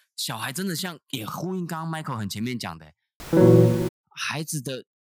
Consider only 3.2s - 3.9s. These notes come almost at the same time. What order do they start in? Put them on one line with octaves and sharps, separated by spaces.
E3 F#3 A#2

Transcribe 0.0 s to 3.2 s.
小孩真的像也呼应刚刚 Michael 很前面讲的，